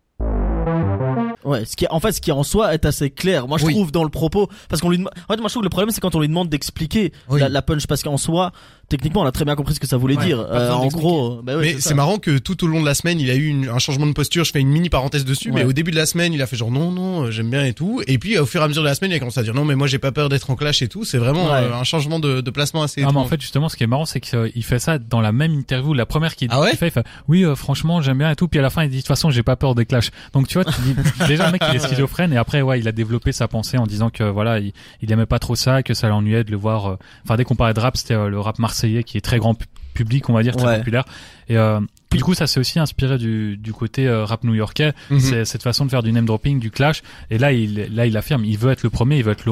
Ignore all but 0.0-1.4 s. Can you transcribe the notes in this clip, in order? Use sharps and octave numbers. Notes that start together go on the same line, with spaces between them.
A1
G1
A1
E3
G2
C3
A#3